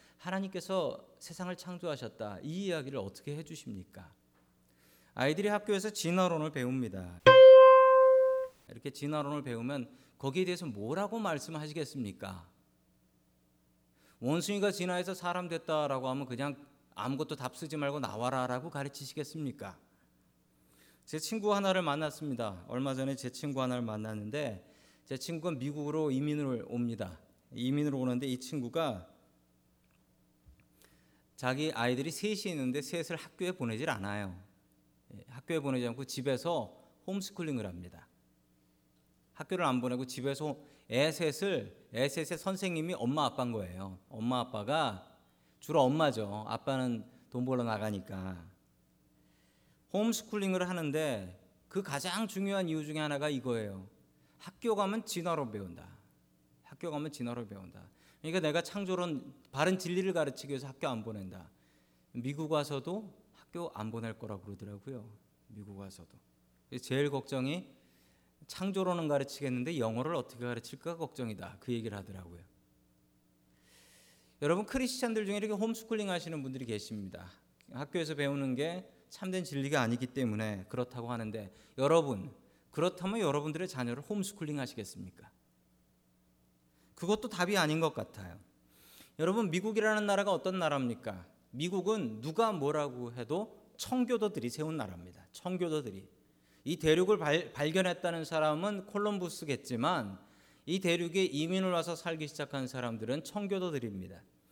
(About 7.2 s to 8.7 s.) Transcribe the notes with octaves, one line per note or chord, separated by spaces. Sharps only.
C5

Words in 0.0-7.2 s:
하나님께서 세상을 창조하셨다 이 이야기를 어떻게 해 주십니까? 아이들이 학교에서 진화론을 배웁니다.